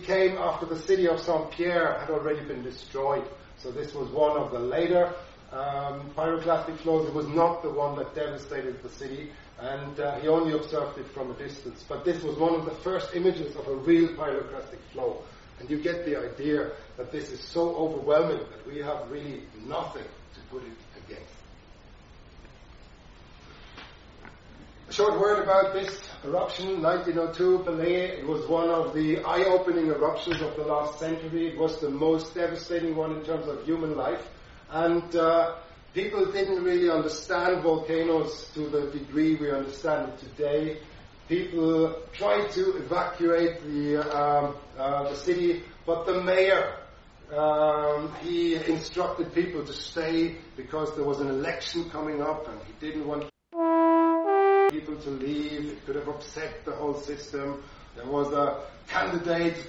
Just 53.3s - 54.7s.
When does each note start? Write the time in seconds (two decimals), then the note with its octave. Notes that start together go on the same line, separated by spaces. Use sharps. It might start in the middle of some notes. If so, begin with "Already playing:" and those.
53.55 E4
54.25 G4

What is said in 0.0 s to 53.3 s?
came after the city of Saint Pierre had already been destroyed, so this was one of the later um, pyroclastic flows. It was not the one that devastated the city, and uh, he only observed it from a distance. But this was one of the first images of a real pyroclastic flow. And you get the idea that this is so overwhelming that we have really nothing to put it against. A short word about this eruption, 1902, Pelée. It was one of the eye-opening eruptions of the last century. It was the most devastating one in terms of human life. And uh, people didn't really understand volcanoes to the degree we understand it today people tried to evacuate the, um, uh, the city, but the mayor um, he instructed people to stay because there was an election coming up and he didn't want